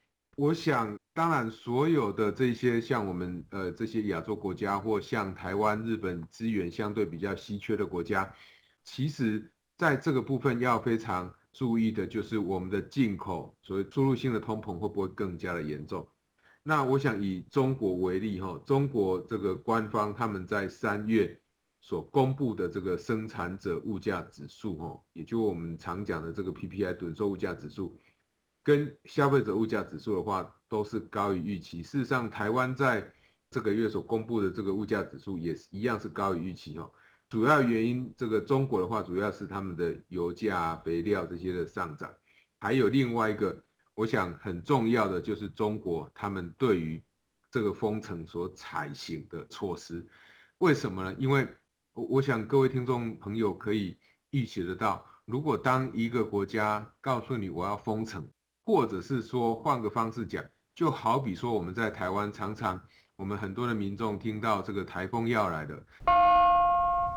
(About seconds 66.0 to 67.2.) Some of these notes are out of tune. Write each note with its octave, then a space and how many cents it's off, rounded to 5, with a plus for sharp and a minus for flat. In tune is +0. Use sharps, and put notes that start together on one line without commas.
F5 +0 C#6 -45